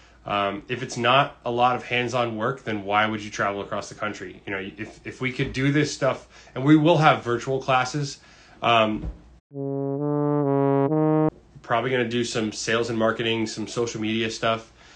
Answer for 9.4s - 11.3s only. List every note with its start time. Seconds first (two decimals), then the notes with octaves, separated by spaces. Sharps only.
9.53 C#3
9.98 D3
10.44 C#3
10.89 D#3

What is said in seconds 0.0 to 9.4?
Um, if it's not a lot of hands-on work, then why would you travel across the country? You know, if if we could do this stuff, and we will have virtual classes. Um,